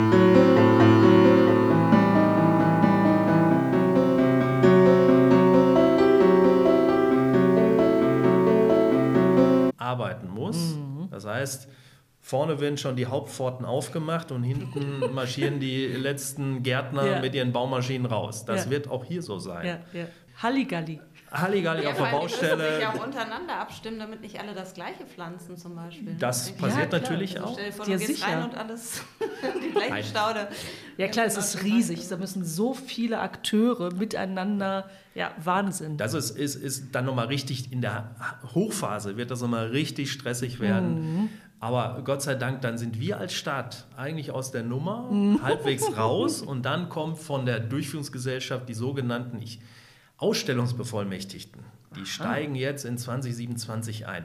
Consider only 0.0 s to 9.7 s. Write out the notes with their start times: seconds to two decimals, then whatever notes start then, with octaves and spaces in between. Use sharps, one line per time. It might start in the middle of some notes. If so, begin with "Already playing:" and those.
Already playing: A2
0.12 F#3
0.35 C4
0.56 A2
0.80 A2
1.03 F#3
1.24 C4
1.47 A2
1.70 E3
1.92 G3
2.15 D#4
2.37 E3
2.60 E3
2.82 G3
3.05 D#4
3.28 E3
3.50 C3
3.73 F#3
3.95 C4
4.18 C3
4.40 C3
4.63 F#3
4.86 C4
5.08 C3
5.31 F#3
5.54 C4
5.76 E4
5.98 G4
6.20 F#3
6.44 C4
6.65 E4
6.89 G4
7.11 C3
7.33 F#3
7.57 A3
7.79 E4
8.01 C3
8.24 F#3
8.46 A3
8.70 E4
8.92 C3
9.14 F#3
9.37 C4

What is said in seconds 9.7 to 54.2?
arbeiten muss. Mhm. Das heißt, Vorne werden schon die Hauptpforten aufgemacht und hinten marschieren die letzten Gärtner ja. mit ihren Baumaschinen raus. Das ja. wird auch hier so sein. Ja, ja. Halligalli. Halligalli ja, auf der Baustelle. Die sich auch untereinander abstimmen, damit nicht alle das gleiche pflanzen zum Beispiel. Das passiert natürlich also auch. Stell dir vor, du ja, gehst sicher. rein und alles die gleiche Staude. Ja klar, es ist riesig. Da müssen so viele Akteure miteinander, ja Wahnsinn. Das ist, ist, ist dann nochmal richtig, in der Hochphase wird das nochmal richtig stressig werden. Mhm. Aber Gott sei Dank, dann sind wir als Stadt eigentlich aus der Nummer mhm. halbwegs raus und dann kommt von der Durchführungsgesellschaft die sogenannten, ich Ausstellungsbevollmächtigten, die Aha. steigen jetzt in 2027 ein.